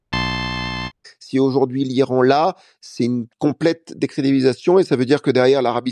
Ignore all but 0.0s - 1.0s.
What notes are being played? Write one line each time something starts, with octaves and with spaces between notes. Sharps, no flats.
B1 A5 C6